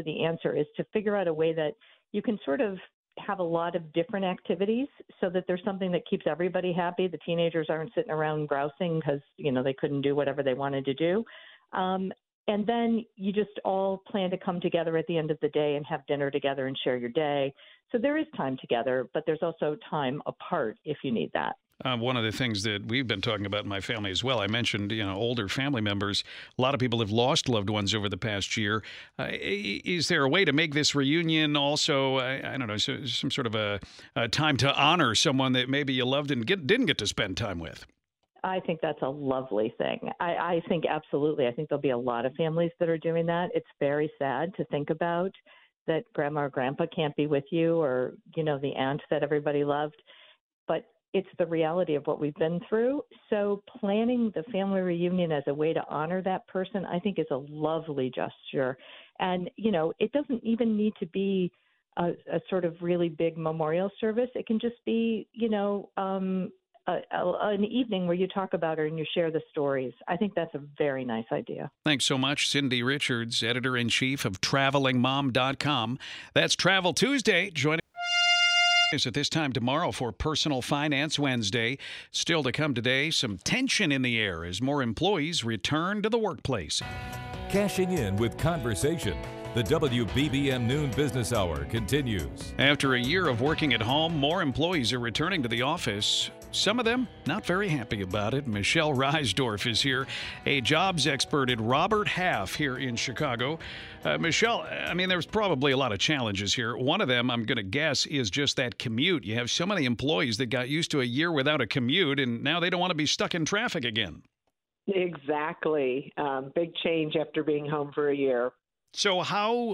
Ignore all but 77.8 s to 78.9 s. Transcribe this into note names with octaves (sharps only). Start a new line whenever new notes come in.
F5